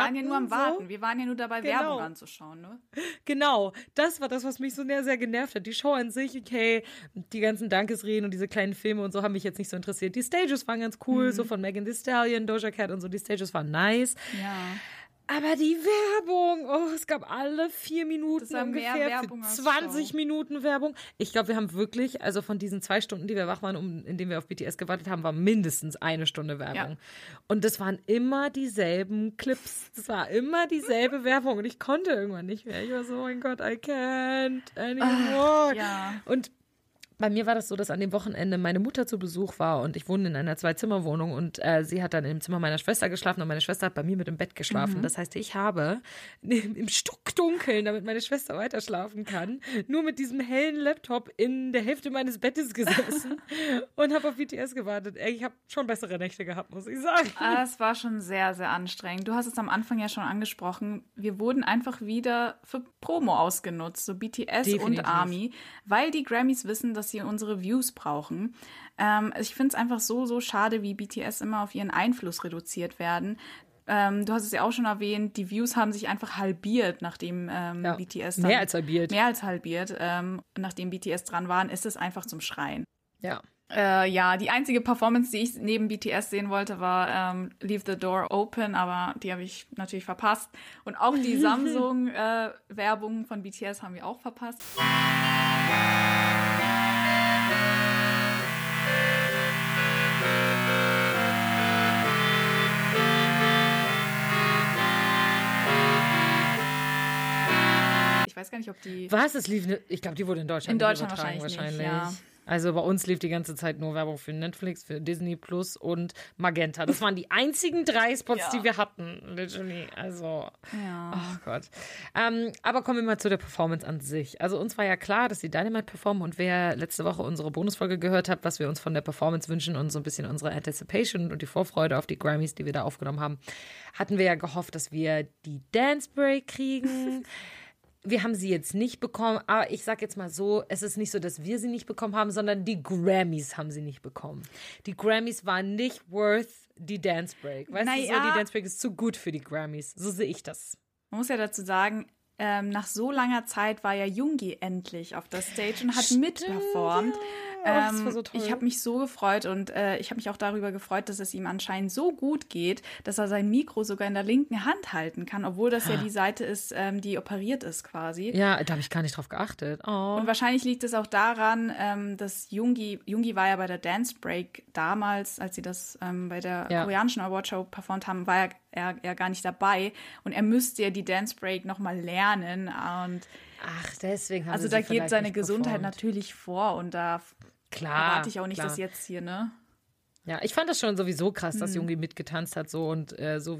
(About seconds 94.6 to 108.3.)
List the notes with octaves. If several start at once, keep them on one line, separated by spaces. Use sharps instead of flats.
C3 E3 A3 C4 B5 C#6
A#5 C6
A2 F3 G#3 F#5 G#5
A#2 G3 A#3 F5 G5
D#5 F5
B2 G#3 B3 C#5 D#5
C3 E3 A3
C5 D5
C3 E3 A3
B4 C#5
B2 F#3 B3 A#4 C5
A#4 C5
A2 F#3 A#3
A4 B4
C3 E3 G#3 G4 A4
D3 F3 A#3 G4 A4
G4 A4
C3 D#3 G#3
F#4 G#4
A#2 F3 G#3 C4 F4 G4
C3 D#3 G3 A#3 F#4 G#4
E4 F#4
D3 G3 C4
B2 F#3 A3 C4 E4 F#4
F4